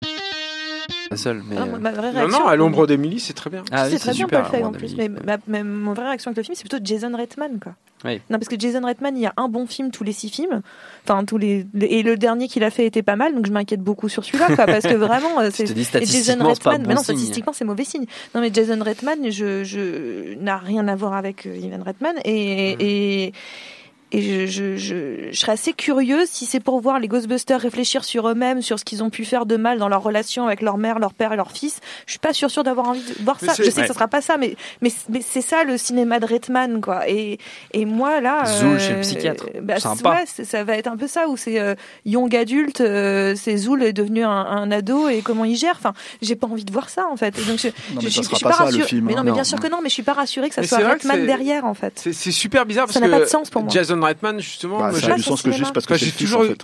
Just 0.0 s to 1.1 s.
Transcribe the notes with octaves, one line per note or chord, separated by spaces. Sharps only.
D#4
G4
D#4
F4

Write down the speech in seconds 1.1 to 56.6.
des seuls. Mais, Ah, ma vraie Non, réaction. non, à l'ombre d'Emily, c'est très bien. Ah oui, c'est très bien super, Paul Feig en plus, mais ma, ma- mon vraie réaction avec le film, c'est plutôt Jason Reitman, quoi. Oui. Non, parce que Jason Reitman, il y a un bon film tous les six films, enfin tous les, et le dernier qu'il a fait était pas mal, donc je m'inquiète beaucoup sur celui-là, quoi, parce que vraiment, euh, c'est Jason Reitman, bon mais non, statistiquement, c'est mauvais signe. Non, mais Jason Reitman, je, je n'a rien à voir avec Ivan Reitman, et, et, et je, je, je, je serais assez curieuse si c'est pour voir les Ghostbusters réfléchir sur eux-mêmes, sur ce qu'ils ont pu faire de mal dans leur relation avec leur mère, leur père et leur fils. Je suis pas sûre, sûre d'avoir envie de voir ça. Je sais Ouais. que ce sera pas ça, mais, mais, mais c'est ça le cinéma de Reitman, quoi. Et, et moi, là. Zool chez le psychiatre. bah, Sympa. ouais, ça va être un peu ça, où c'est euh, young adulte, euh, c'est Zool est devenu un, un ado et comment il gère. Enfin, j'ai pas envie de voir ça, en fait. Et Donc, je, Non, je, mais je, ça je sera suis pas pas ça, le rassurée. film, Mais hein. non, mais bien Non, sûr que non. mais je suis pas rassurée que ça Mais soit c'est- derrière, en fait. C'est c'est super bizarre Ça parce n'a que pas de sens pour moi. Jason Reitman, justement, Bah, moi, ça j'ai a du sens que juste parce que enfin, j'ai toujours en fait.